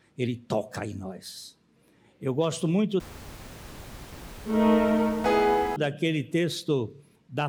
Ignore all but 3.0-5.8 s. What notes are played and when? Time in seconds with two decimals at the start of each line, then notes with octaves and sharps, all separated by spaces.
4.50 A3 D#4 A#4
5.24 B3 E4 G#4